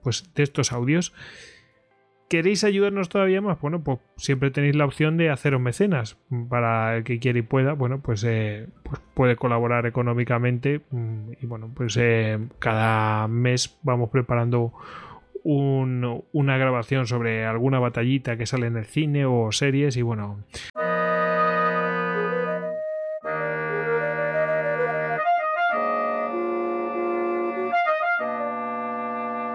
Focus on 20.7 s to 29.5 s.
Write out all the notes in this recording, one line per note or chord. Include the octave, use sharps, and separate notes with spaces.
A#2 F3 B3 D#5
G#4
B4
D#5
D#5
D#2 D#3 A#3 D4 D#5
D5
G#4
A#4
D5
D5
D#5
D#5
D5
B4
F5
D#5
F5
D#5
F5
D#5
F5
G#2 F#3 A#3 D4 D#5
F4
F4
F#4
F5
D#5
F5
B2 A#3 D4 D#5
D5